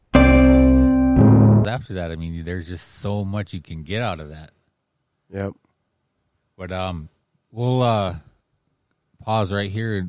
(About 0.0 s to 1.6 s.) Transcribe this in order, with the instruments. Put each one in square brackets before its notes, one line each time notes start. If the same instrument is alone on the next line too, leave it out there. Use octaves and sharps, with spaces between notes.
[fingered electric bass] C2 [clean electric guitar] C4 D5
[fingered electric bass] D2 A2 G#3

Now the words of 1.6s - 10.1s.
after that i mean there's just so much you can get out of that Yep. but um we'll uh pause right here